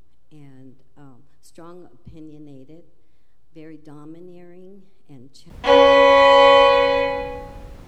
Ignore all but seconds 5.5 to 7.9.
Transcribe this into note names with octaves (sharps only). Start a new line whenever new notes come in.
C#4 B4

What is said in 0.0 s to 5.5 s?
and um, strong, opinionated, very domineering and